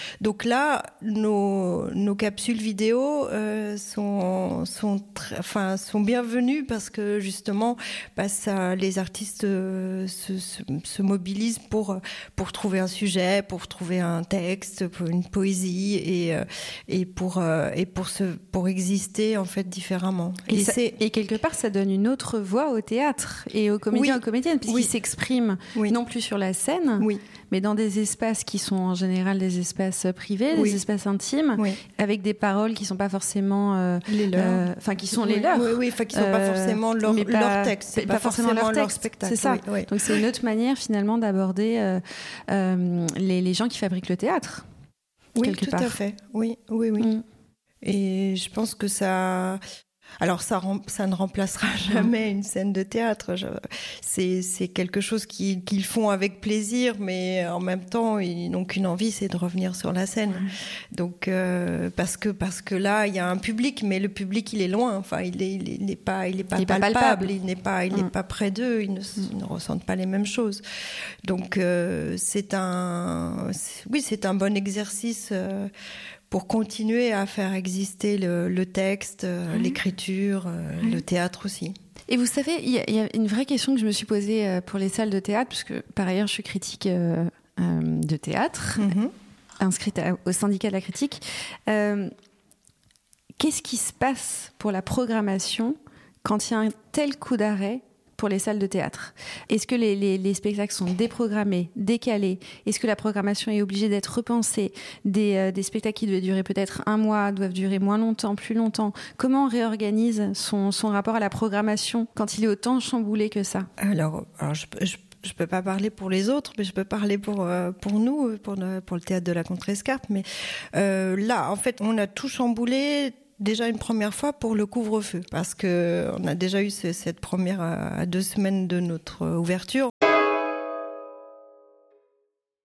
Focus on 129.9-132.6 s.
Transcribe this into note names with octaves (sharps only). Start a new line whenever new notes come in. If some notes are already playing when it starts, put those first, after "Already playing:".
D#4 G#4 B4 C#5 E5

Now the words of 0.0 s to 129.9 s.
Donc là, nos, nos capsules vidéo euh, sont sont enfin sont bienvenues parce que justement, bah, ça, les artistes se, se mobilisent pour pour trouver un sujet, pour trouver un texte, pour une poésie et euh, et pour euh, et pour se pour exister en fait différemment. Et, et, ça, et quelque part, ça donne une autre voix au théâtre et aux comédiens, oui. aux comédiennes, puisqu'ils oui. s'expriment oui. non plus sur la scène, mais dans des espaces qui sont en général des espaces privés, oui. des espaces intimes, oui. avec des paroles qui sont pas forcément euh, les leurs, enfin euh, qui sont oui, les leurs, oui, oui, enfin qui sont euh, pas forcément leur, pas, leur texte, pas, pas, forcément, leur, texte, spectacle. C'est ça. Donc c'est une autre manière finalement d'aborder euh, euh, les, les, gens qui fabriquent le théâtre. Oui, quelque tout part. à fait. Oui, oui, oui. Mm. Et je pense que ça, alors ça, ça ne remplacera jamais une scène de théâtre. C'est quelque chose qu'ils qu font avec plaisir, mais en même temps, ils n'ont qu'une envie, c'est de revenir sur la scène. Donc euh, parce que parce que là, il y a un public, mais le public, il est loin. Enfin, il est il n'est pas il est pas il palpable, palpable. il n'est pas il n'est mm. pas près d'eux. Ils ne, Mm. ils ne ressentent pas les mêmes choses. Donc euh, c'est un oui, c'est un bon exercice. Euh, pour continuer à faire exister le, le texte, mmh. l'écriture, mmh. le théâtre aussi. Et vous savez, il y, y, a une vraie question que je me suis posée euh, pour les salles de théâtre, puisque par ailleurs je suis critique euh, euh, de théâtre, mmh. inscrite à, au syndicat de la critique. Euh, Qu'est-ce qui se passe pour la programmation quand il y a un tel coup d'arrêt pour les salles de théâtre. Est-ce que les, les, les, spectacles sont déprogrammés, décalés? Est-ce que la programmation est obligée d'être repensée? Des, euh, des, spectacles qui devaient durer peut-être un mois doivent durer moins longtemps, plus longtemps. Comment on réorganise son, son rapport à la programmation quand il est autant chamboulé que ça? Alors, alors je, je je peux pas parler pour les autres, mais je peux parler pour euh, pour nous, pour le, pour le théâtre de la Contrescarpe. Mais euh, là, en fait, on a tout chamboulé déjà une première fois pour le couvre-feu parce que on a déjà eu ce, cette première à deux semaines de notre ouverture,